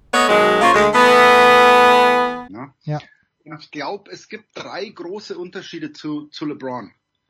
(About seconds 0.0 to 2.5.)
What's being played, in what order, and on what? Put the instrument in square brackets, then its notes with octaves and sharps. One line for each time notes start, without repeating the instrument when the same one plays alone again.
[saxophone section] A3 B3 C#5 D#5
B2 D#3 F#3 G#3
C#3 A#3 F4 C5 C#5
D2 G#3
E3 A3 B3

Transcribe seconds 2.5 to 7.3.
Ne? Ja. Und ich glaube, es gibt drei große Unterschiede zu, zu LeBron.